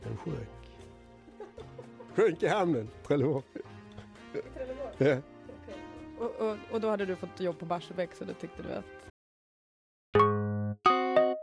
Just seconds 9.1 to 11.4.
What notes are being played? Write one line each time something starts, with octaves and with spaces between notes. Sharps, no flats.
G#2 G#4 C#6
C4 F#4 D#6
D#5